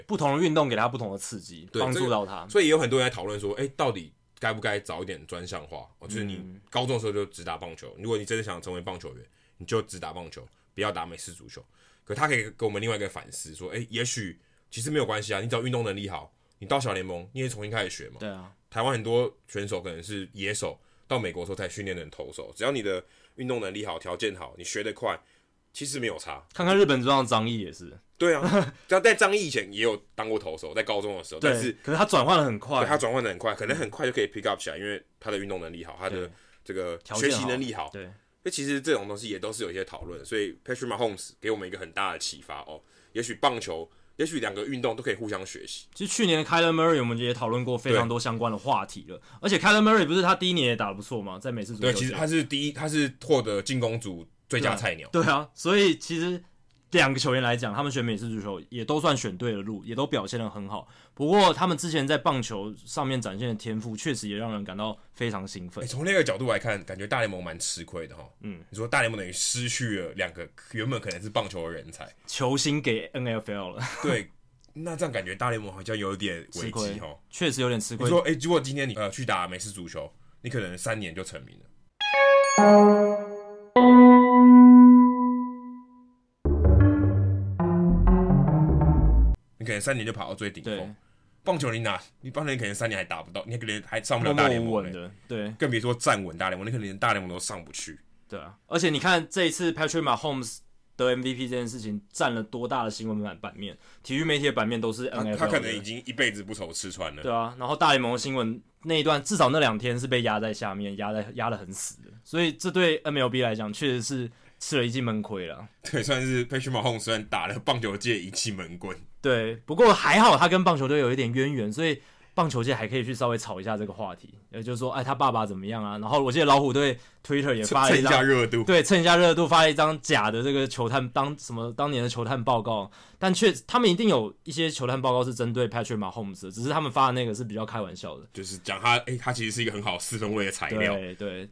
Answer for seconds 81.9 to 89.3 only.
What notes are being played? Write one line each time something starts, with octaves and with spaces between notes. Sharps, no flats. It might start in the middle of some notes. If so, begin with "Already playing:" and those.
G#5
C#5
C#7
G#3
B3 B5
D2
G2
D4
G2
F3
F#1
F#3
C#3
D#3
C#2
D#3
A1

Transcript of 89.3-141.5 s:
你可能三年就跑到最顶峰。棒球你哪？你棒球你可能三年还打不到，你可能还上不了大联盟的，对，更别说站稳大联盟，你可能连大联盟都上不去。对啊，而且你看这一次 Patrick Mahomes 得 MVP 这件事情占了多大的新闻版版面，体育媒体的版面都是 NFL，他可能已经一辈子不愁吃穿了。对啊，然后大联盟的新闻那一段至少那两天是被压在下面，压在压得很死的，所以这对 MLB 来讲确实是。吃了一记闷亏了，对，算是 Patrick Mahomes 虽然打了棒球界一记闷棍，对，不过还好他跟棒球队有一点渊源，所以。棒球界还可以去稍微炒一下这个话题，也就是说，哎，他爸爸怎么样啊？然后我记得老虎队 Twitter 也发了一张热度，对，蹭一下热度，发了一张假的这个球探当什么当年的球探报告，但却他们一定有一些球探报告是针对 Patrick Mahomes 的，只是他们发的那个是比较开玩笑的，就是讲他，哎，他其实是一个很好四分位的材料，对对。